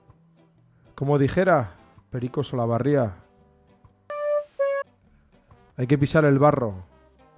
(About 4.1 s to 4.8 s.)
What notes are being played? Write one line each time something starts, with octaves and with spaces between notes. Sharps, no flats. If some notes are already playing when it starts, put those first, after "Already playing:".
Already playing: D5
C#5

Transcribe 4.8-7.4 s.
hay que pisar el barro,